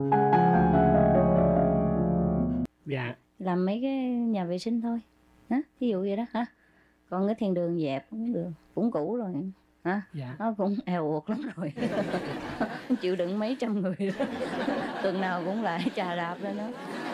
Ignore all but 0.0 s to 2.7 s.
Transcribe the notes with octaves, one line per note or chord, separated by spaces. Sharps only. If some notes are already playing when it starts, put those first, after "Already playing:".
Already playing: C#3
G#3 F#5 G#5
F3 F#5 G#5
D2 F5 G5
C#3 E5 F#5
G#3 D#5 F5
F3 C#5 D#5
D2 D5 E5
C#3 D#5 F5
G#3
F3
D2
B2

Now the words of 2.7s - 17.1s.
Dạ. Làm mấy cái nhà vệ sinh thôi. Hả? Ví dụ vậy đó hả còn cái thiền đường dẹp cũng được. Cũng cũ rồi. Hả? Dạ. Nó cũng eo uột lắm rồi. Chịu đựng mấy trăm người. Đó. tuần nào cũng lại trà đạp lên đó.